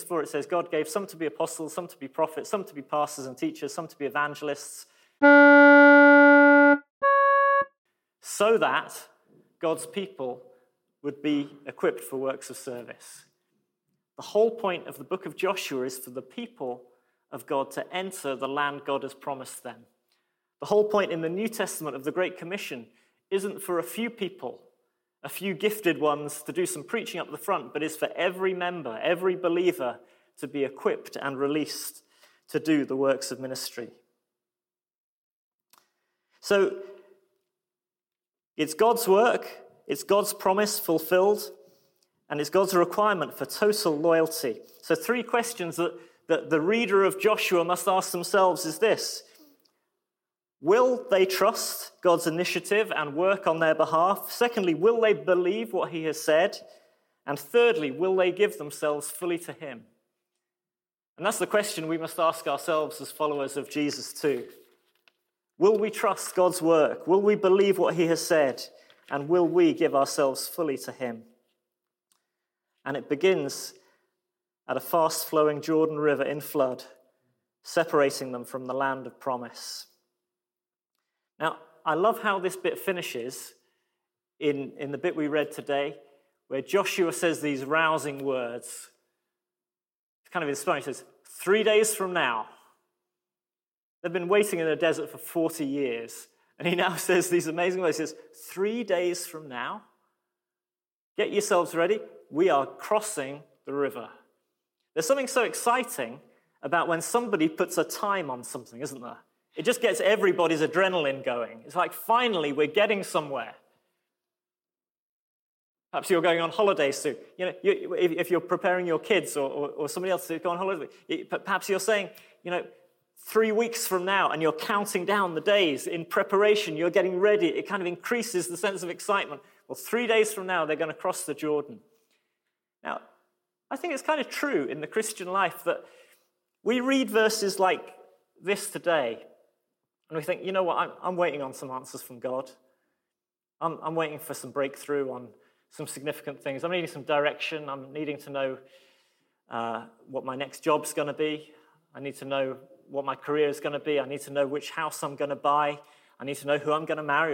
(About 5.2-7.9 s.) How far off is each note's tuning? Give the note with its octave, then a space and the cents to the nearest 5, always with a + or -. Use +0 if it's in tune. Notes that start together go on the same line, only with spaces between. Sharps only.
D4 -40
C#5 +5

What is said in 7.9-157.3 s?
so that God's people would be equipped for works of service. The whole point of the book of Joshua is for the people of God to enter the land God has promised them. The whole point in the New Testament of the Great Commission isn't for a few people a few gifted ones to do some preaching up the front, but is for every member, every believer to be equipped and released to do the works of ministry. So it's God's work, it's God's promise fulfilled, and it's God's requirement for total loyalty. So, three questions that, that the reader of Joshua must ask themselves is this Will they trust God's initiative and work on their behalf? Secondly, will they believe what he has said? And thirdly, will they give themselves fully to him? And that's the question we must ask ourselves as followers of Jesus, too. Will we trust God's work? Will we believe what he has said? And will we give ourselves fully to him? And it begins at a fast flowing Jordan River in flood, separating them from the land of promise. Now, I love how this bit finishes in, in the bit we read today, where Joshua says these rousing words. It's kind of inspiring. He says, Three days from now, they've been waiting in the desert for 40 years. And he now says these amazing words. He says, Three days from now, get yourselves ready. We are crossing the river. There's something so exciting about when somebody puts a time on something, isn't there? It just gets everybody's adrenaline going. It's like finally we're getting somewhere. Perhaps you're going on holiday soon. You know, you, if, you're preparing your kids or, or, or, somebody else to go on holiday, perhaps you're saying, you know, three weeks from now, and you're counting down the days in preparation. You're getting ready. It kind of increases the sense of excitement. Well, three days from now, they're going to cross the Jordan. Now, I think it's kind of true in the Christian life that we read verses like this today, and we think, you know what, I'm, I'm waiting on some answers from God. I'm, I'm, waiting for some breakthrough on some significant things. I'm needing some direction. I'm needing to know uh, what my next job's going to be. I need to know what my career is going to be. I need to know which house I'm going to buy. I need to know who I'm going to marry